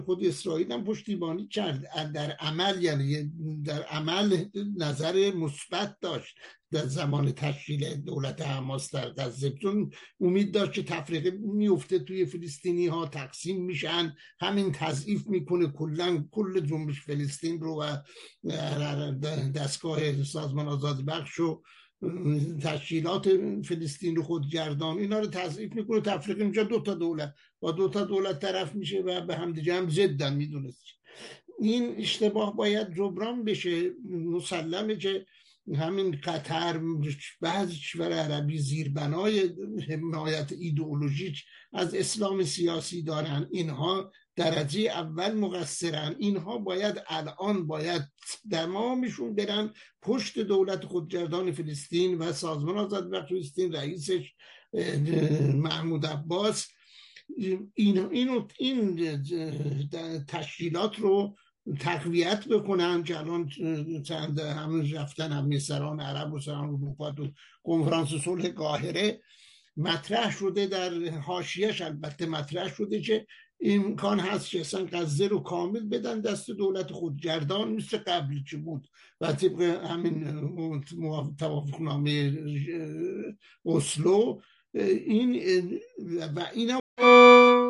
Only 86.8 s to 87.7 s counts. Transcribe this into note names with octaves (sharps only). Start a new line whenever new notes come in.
B3 D6